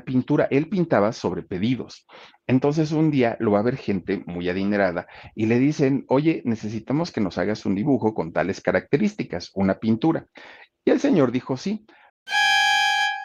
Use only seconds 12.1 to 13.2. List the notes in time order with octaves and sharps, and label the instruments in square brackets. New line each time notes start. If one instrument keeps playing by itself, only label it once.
[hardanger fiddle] G5 G#5